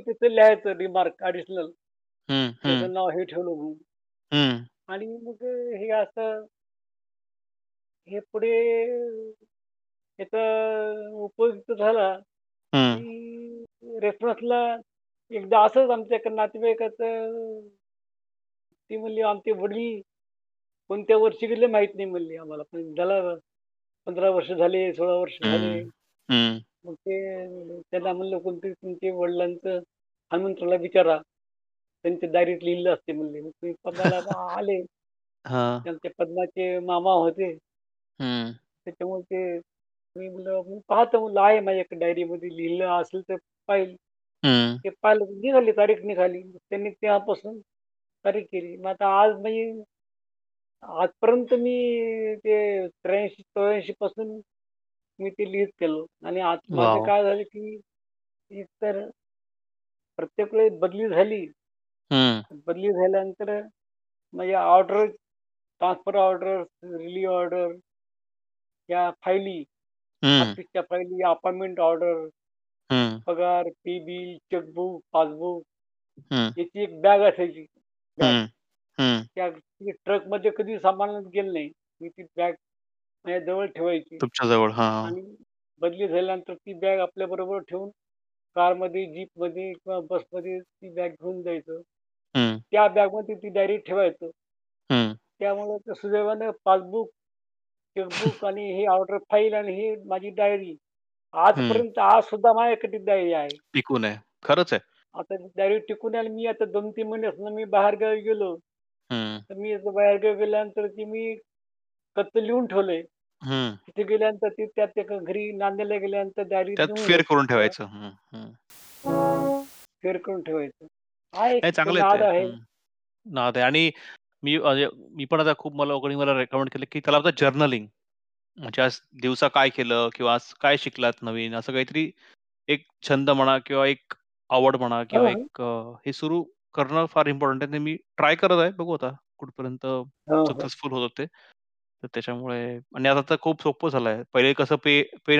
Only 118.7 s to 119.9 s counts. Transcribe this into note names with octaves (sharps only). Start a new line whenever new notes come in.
E2 C#3 E3 C#4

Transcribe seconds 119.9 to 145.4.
फेर करून ठेवायचं. हा एक नाही चांगलं आहे ते. नाद आहे. हं. नाद आहे आणि मी अ, मी पण आता खूप मला कोणी मला रेकमेंड केलं, की त्याला म्हणतात जर्नलिंग. म्हणजे आज दिवसा काय केलं किंवा आज काय शिकलात नवीन असं काहीतरी एक छंद म्हणा किंवा एक आवड म्हणा हो, किंवा हो. एक हे सुरू करणं फार इम्पोर्टंट आहे. ते मी ट्राय करत आहे. बघू आता कुठपर्यंत हो, हो. सक्सेसफुल होतं ते. तर त्याच्यामुळे आणि आता तर खूप सोपं झालंय. पहिले कसं पे पेन